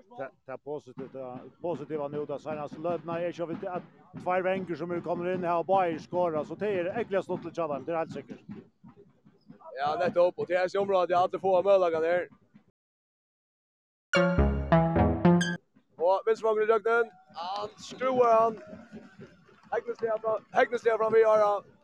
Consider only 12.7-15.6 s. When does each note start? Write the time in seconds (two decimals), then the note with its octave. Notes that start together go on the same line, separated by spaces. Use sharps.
14.13 F3 C#5 F6
14.38 C#2
14.72 E3
14.96 E2 G#2
15.25 F3
15.41 G6 G#6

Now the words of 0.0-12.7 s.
Det positivt positiva nu då senast lödna är ju vet att två vänkor som kommer in här och bara skorar så det är äckligast stort till Chadan det är helt säkert. Ja, nettopp. Og til hans område, jeg hadde få av møllagen her.